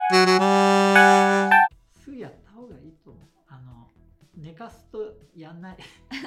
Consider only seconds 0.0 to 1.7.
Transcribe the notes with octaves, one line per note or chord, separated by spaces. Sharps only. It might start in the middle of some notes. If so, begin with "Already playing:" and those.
Already playing: F#5 G#5
F#3
F#3
G3
F#5 G#5
G5 A5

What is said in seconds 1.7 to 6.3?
すぐやった方がいいと思う。あの寝かすとやんない。